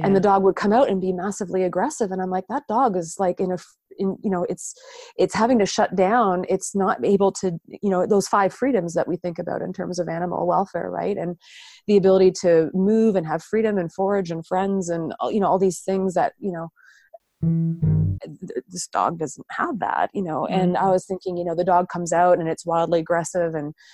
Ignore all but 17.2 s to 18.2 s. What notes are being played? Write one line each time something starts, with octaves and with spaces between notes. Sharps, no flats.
E3
G1 G2 D#3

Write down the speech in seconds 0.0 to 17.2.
And the dog would come out and be massively aggressive. And I'm like, that dog is like in a, in, you know, it's, it's having to shut down. It's not able to, you know, those five freedoms that we think about in terms of animal welfare, right? And the ability to move and have freedom and forage and friends and, you know, all these things that, you know,